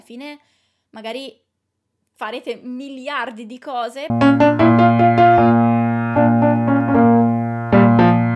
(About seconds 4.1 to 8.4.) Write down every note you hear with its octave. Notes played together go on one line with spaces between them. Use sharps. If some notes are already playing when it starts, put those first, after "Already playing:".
Already playing: A#2
C#4
D4
A#2 E4
F4
F4
F4
A#2
A#2 D4
D4
C#4
C#4
A#2 A#3
A#2 G3
F3